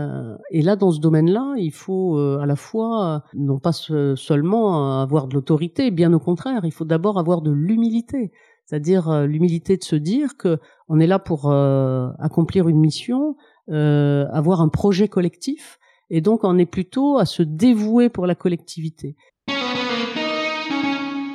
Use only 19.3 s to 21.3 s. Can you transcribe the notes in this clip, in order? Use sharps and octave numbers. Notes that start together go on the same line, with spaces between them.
C#4
B3
B3
A#3
D#4
C#4
C#4